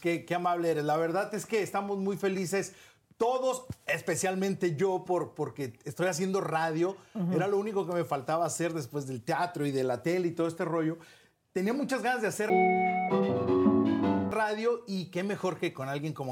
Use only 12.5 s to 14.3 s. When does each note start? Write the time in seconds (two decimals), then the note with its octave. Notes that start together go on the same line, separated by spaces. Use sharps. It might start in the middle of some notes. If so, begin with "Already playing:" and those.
Already playing: F#3 A3 F#5
13.10 E3 G3 G4
13.22 G4
13.29 G2 B2
13.34 F#4
13.47 F#2 F#4
13.65 F#2 A2
13.85 E4
14.02 G2 D4